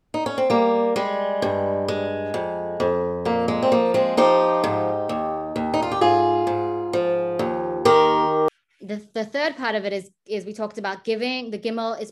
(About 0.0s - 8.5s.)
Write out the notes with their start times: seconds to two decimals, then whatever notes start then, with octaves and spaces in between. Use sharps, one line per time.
0.14 D#4
0.26 C#4
0.38 C4
0.50 G3 A#3
0.96 G3 G#3
1.42 G2
1.88 G#3
2.34 F2
2.80 F2
3.25 A#2 A#3
3.48 G#3
3.63 C4
3.72 F3 A#3
3.94 G#3 C4
4.17 F3 D#4 G4
4.64 G#2
5.09 D#2
5.56 D#2
5.74 D#4
5.82 F4
5.92 G4
6.01 G#2 F4 G#4
6.47 G#2
6.93 F3
7.39 D#2
7.85 D#3 G4 A#4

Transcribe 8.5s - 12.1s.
the, the third part of it is, is we talked about giving, the gimel is